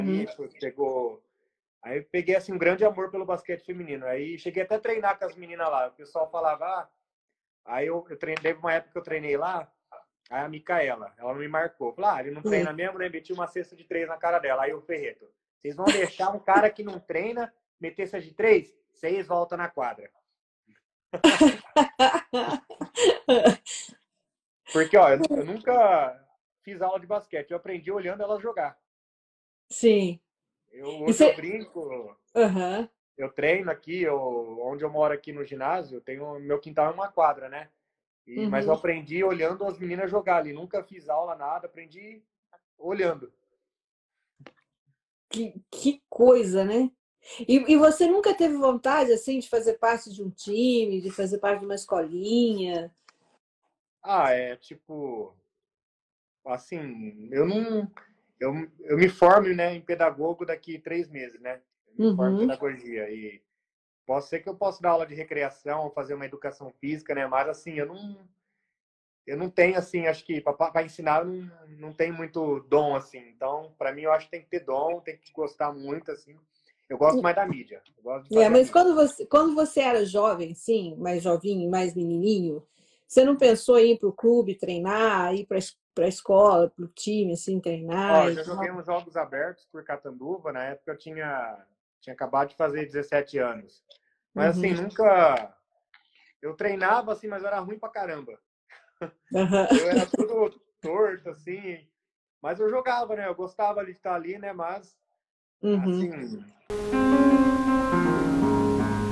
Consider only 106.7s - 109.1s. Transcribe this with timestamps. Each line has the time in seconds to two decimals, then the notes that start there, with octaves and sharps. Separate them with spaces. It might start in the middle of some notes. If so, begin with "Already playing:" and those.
Already playing: G#3
106.92 C4
107.12 C#4
107.30 C4
107.67 C4
107.80 C4
107.92 F3
108.05 D#3
108.17 C#3
108.42 G#2
108.79 G#2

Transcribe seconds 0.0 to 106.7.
ali, pegou Aí eu peguei assim um grande amor pelo basquete feminino. Aí cheguei até a treinar com as meninas lá. O pessoal falava, ah, aí eu, eu treinei, uma época que eu treinei lá, Aí a Micaela, ela não me marcou. Falei, ah, ele não treina mesmo, né? Meti uma cesta de três na cara dela. Aí o Ferreto, vocês vão deixar um cara que não treina meter cesta de três? Seis volta na quadra. Porque, ó, eu, eu, nunca fiz aula de basquete, eu aprendi olhando ela jogar. Sim. Eu, hoje Você... eu brinco, uhum. eu treino aqui, eu, onde eu moro aqui no ginásio, tenho, meu quintal é uma quadra, né? E, uhum. Mas eu aprendi olhando as meninas jogar ali. Nunca fiz aula, nada. Aprendi olhando. Que, que coisa, né? E, e, você nunca teve vontade, assim, de fazer parte de um time, de fazer parte de uma escolinha? Ah, é tipo... Assim, eu não... eu, eu me formo né, em pedagogo daqui três meses, né? Eu me uhum. formo em pedagogia. E posso ser que eu possa dar aula de recreação, fazer uma educação física, né? Mas assim, eu não. Eu não tenho, assim, acho que para ensinar não, não tem muito dom, assim. Então, para mim, eu acho que tem que ter dom, tem que gostar muito, assim. Eu gosto mais da mídia. é, mas quando você, quando você era jovem, sim, mais jovinho, mais menininho, você não pensou em ir para o clube treinar, ir para a escola, para o time, assim, treinar? Ó, eu já joguei uns jogos abertos por Catanduva, na época eu tinha, tinha acabado de fazer 17 anos. Mas, assim, uhum. assim, nunca... Eu treinava, assim, mas eu era ruim pra caramba. Uhum. Eu era tudo torto, assim. Mas eu jogava, né? Eu gostava de estar ali, né? Mas, uhum. assim